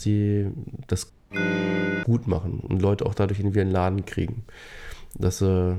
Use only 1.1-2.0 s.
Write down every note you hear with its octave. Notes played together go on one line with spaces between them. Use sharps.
G2 F3 D#4 F#6 C7 D#7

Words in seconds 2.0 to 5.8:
gut machen und Leute auch dadurch irgendwie einen Laden kriegen. Das, äh,